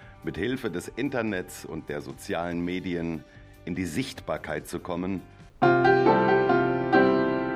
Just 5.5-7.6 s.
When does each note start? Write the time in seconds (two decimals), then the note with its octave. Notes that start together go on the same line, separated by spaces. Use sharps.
5.62 C3 F4
5.84 G4
6.05 G3 C4 E4 A4
6.28 G4
6.49 C3 F4
6.93 G3 C4 E4 G4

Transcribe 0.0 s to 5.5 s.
mit Hilfe des Internets und der sozialen Medien in die Sichtbarkeit zu kommen–